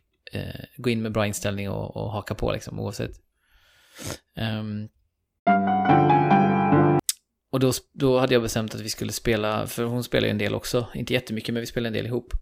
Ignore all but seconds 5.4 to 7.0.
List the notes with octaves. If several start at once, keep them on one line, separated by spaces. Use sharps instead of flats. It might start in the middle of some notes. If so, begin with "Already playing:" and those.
G2 F5
F#5
F#5
D3 F3 G5
G#5
G2 G5
D3 F3